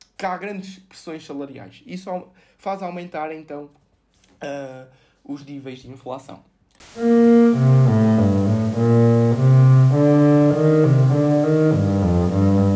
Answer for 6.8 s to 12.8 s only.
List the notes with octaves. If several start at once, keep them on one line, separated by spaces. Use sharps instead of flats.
A#3
C3
A2
G2
A2
A#2
C3
D3
D#3
C3
D3
D#3
G2
F2
G2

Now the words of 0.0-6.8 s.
que há grandes pressões salariais. Isso faz aumentar então uh, os níveis de inflação.